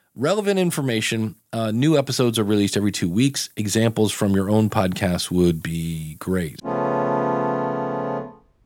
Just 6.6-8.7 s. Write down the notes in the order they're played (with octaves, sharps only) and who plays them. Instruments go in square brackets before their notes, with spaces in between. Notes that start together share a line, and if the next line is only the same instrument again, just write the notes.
[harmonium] C#3 F3 A3 B3 C#4 F4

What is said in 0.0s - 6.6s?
Relevant information. Uh, new episodes are released every two weeks. Examples from your own podcast would be great.